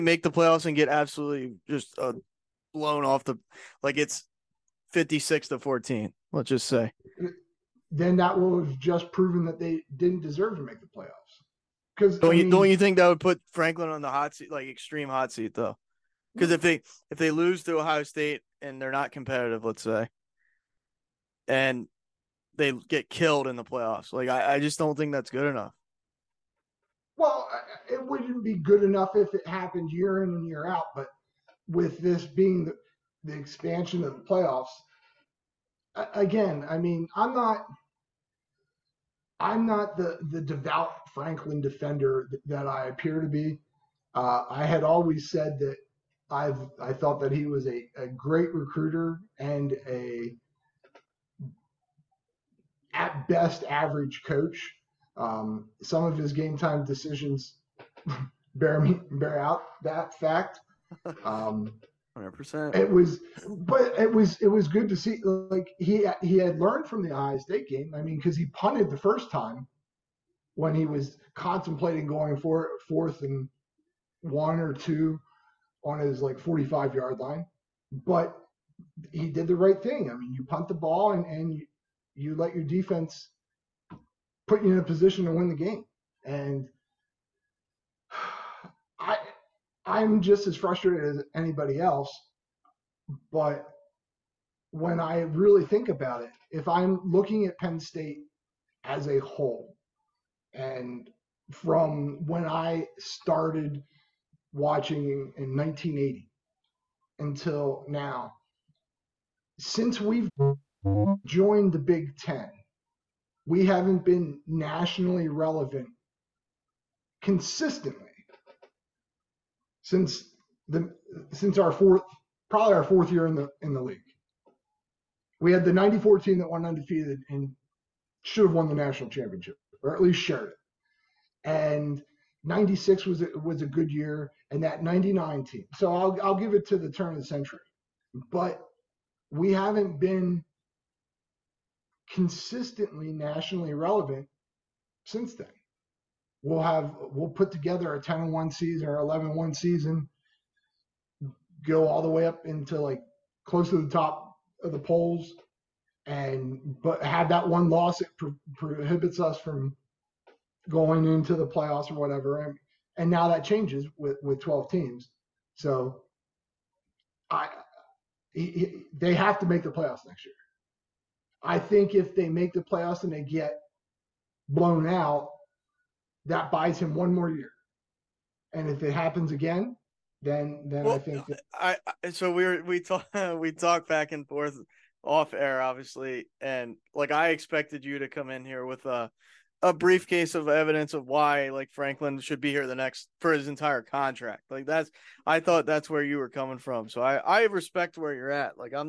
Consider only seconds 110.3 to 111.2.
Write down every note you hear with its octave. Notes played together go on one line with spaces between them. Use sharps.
C#3
G2
G#2
G3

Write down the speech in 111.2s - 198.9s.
joined the Big Ten, we haven't been nationally relevant consistently since the since our fourth probably our fourth year in the in the league. We had the 94 team that won undefeated and should have won the national championship, or at least shared it. And 96 was a, was a good year, and that 99 team. So I'll I'll give it to the turn of the century, but we haven't been consistently nationally relevant since then. We'll have we'll put together a 10 1 season or 11 1 season, go all the way up into like close to the top of the polls, and but have that one loss it pro- prohibits us from going into the playoffs or whatever. And, and now that changes with, with 12 teams. So I, he, he, they have to make the playoffs next year. I think if they make the playoffs and they get blown out, that buys him one more year. And if it happens again, then then well, I think that- I, I so we were we talk we talk back and forth off air obviously and like I expected you to come in here with a a briefcase of evidence of why like Franklin should be here the next for his entire contract. Like that's I thought that's where you were coming from. So I I respect where you're at. Like I'm